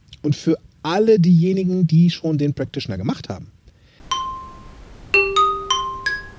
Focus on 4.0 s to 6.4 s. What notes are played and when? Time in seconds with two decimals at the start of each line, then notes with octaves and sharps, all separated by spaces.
4.11 C6
5.14 G4
5.36 D#6
5.71 C6
6.06 G#6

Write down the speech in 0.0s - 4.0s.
Und für alle diejenigen, die schon den Practitioner gemacht haben.